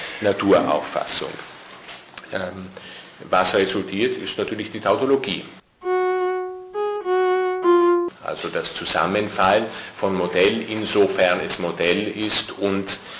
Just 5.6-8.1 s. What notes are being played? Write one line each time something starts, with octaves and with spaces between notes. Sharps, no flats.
F#4
G#4
F#4
F4